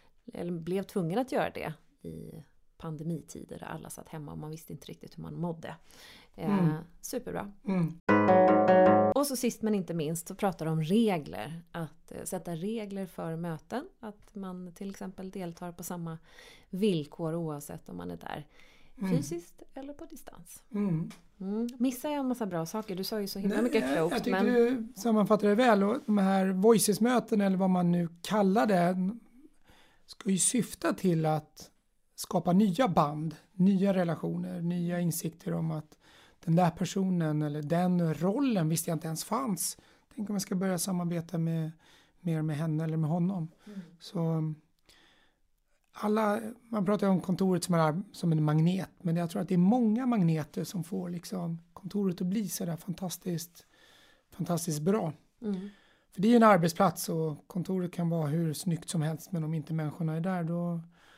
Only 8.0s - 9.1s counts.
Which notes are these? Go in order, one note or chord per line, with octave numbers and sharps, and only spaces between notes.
G#2 B4
F#3
G#2
F#3
G#2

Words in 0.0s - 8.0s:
eller blev tvungen att göra det i pandemitider där alla satt hemma och man visste inte riktigt hur man mådde. Eh, mm. Superbra. Mm.